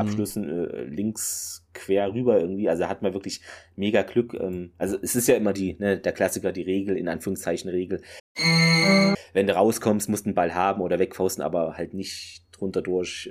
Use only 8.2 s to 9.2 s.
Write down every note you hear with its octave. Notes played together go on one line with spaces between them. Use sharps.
E3 C7 C#7
G3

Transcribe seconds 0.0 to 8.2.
Abschlussen äh, links quer rüber irgendwie. Also hat man wirklich mega Glück. Ähm, also es ist ja immer die, ne, der Klassiker, die Regel, in Anführungszeichen Regel.